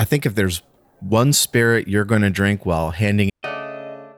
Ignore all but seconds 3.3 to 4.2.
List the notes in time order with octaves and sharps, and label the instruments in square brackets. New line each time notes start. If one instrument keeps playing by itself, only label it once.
[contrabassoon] C#3 [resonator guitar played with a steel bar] A3 D4 [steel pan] D5 F#5 [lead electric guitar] D#5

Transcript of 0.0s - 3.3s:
think if there's one spirit you're going to drink while handing